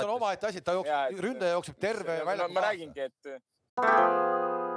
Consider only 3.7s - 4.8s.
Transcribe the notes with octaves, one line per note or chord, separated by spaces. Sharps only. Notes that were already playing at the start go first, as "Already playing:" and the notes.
B3
A3
G4
G#4
F3